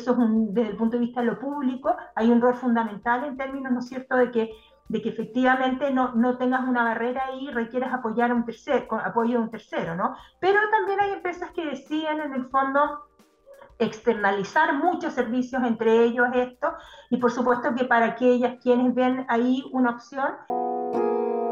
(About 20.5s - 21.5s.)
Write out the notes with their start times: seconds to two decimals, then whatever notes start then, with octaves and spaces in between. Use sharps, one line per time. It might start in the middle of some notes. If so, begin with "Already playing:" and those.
Already playing: F#3 B3 F4 G#4
20.93 A#3 F4 G#4